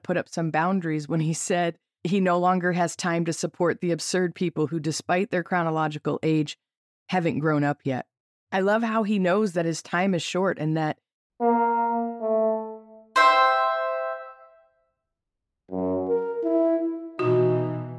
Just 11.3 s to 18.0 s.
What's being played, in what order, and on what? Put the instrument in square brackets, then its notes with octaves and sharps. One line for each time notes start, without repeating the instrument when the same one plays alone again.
[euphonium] A#3
A3
[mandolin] C5 E5 G5
[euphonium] F#2
A#4
E4
[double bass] B2 E3 [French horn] D#4 [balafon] F#4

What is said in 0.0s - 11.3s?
put up some boundaries when he said he no longer has time to support the absurd people who, despite their chronological age, haven't grown up yet. I love how he knows that his time is short and that